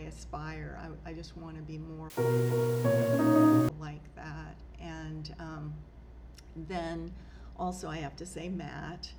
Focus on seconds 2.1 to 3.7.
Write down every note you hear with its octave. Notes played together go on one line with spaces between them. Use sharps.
B2 A#4
A#4
A#2 C#5
C#5
C#4
D#4
D#4
B2